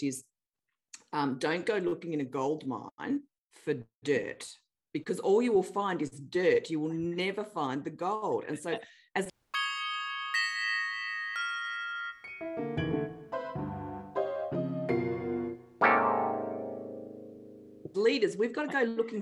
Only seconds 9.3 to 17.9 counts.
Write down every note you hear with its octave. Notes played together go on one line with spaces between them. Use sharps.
C#6 D#6 G#6 C#7 G7
A#6 B6 E7 G7
F6
C#7 D#7
E4
D3 A#3
F#1 D#3 E3 G#6 D7 F#7
D3 A3
B4 C5 E5 B5
D2 G2
G4 C5 C#5 D#5 F5
C#3 F3 C4 D#5
F#1 B2 F4 F#4 A#4 C7
G#2 C3 A#3 C#4 G4 A4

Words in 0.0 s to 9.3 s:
is um, don't go looking in a gold mine for dirt because all you will find is dirt. You will never find the gold. And so as